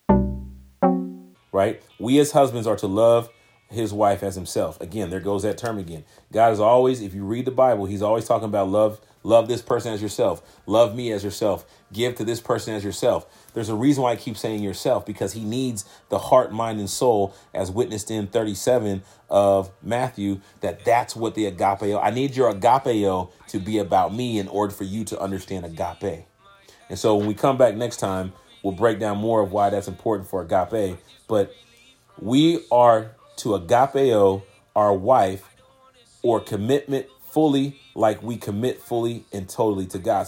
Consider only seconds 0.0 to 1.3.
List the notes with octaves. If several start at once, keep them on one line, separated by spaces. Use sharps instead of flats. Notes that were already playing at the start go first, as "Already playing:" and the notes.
C2 B2 G3 D4
F#3 C4 F#4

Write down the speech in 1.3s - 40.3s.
right? We as husbands are to love his wife as himself. Again, there goes that term again. God is always, if you read the Bible, he's always talking about love, love this person as yourself, love me as yourself, give to this person as yourself. There's a reason why I keep saying yourself, because he needs the heart, mind, and soul, as witnessed in 37 of Matthew, that that's what the agapeo, I need your agapeo to be about me in order for you to understand agape. And so when we come back next time, we'll break down more of why that's important for agape. But we are to agapeo our wife or commitment fully like we commit fully and totally to God.